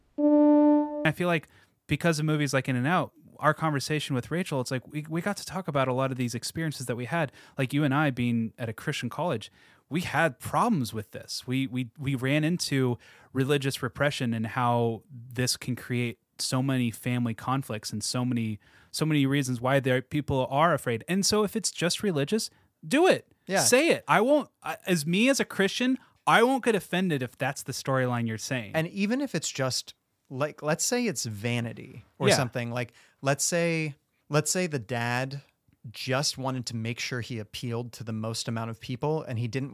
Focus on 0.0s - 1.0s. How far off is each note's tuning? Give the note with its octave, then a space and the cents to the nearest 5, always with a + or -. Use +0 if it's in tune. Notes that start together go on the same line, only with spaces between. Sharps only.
D4 +15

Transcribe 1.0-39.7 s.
I feel like because of movies like In and Out, our conversation with Rachel, it's like we, we got to talk about a lot of these experiences that we had. Like you and I being at a Christian college, we had problems with this. We we we ran into religious repression and how this can create so many family conflicts and so many so many reasons why there people are afraid. And so if it's just religious, do it. Yeah. Say it. I won't as me as a Christian, I won't get offended if that's the storyline you're saying. And even if it's just like let's say it's vanity or Yeah. something like let's say let's say the dad just wanted to make sure he appealed to the most amount of people and he didn't